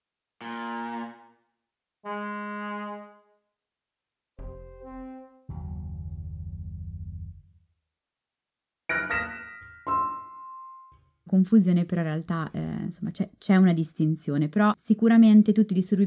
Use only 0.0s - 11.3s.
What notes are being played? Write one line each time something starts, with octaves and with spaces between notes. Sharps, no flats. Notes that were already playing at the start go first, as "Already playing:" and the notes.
A#2
G#3
F1 G4 C5
C4
F#1 D#2 F#3
F6 F#6 A#6 D7
D#6 F6 A#6 B6 E7
C6 E6